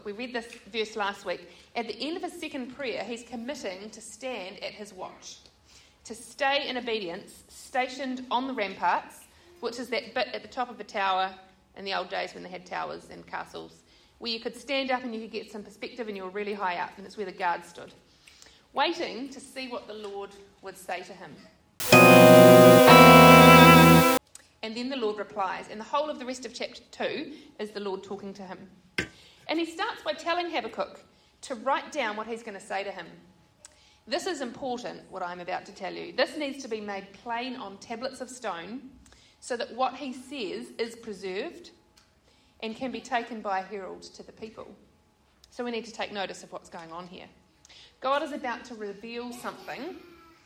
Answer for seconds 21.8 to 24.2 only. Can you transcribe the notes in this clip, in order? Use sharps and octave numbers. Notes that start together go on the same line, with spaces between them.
B2 F3 F#3 C4 B4 D#5
E2 A#3 E4 F#4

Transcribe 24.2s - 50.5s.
And then the Lord replies, and the whole of the rest of chapter 2 is the Lord talking to him. And he starts by telling Habakkuk to write down what he's going to say to him. This is important, what I'm about to tell you. This needs to be made plain on tablets of stone so that what he says is preserved and can be taken by a herald to the people. So we need to take notice of what's going on here. God is about to reveal something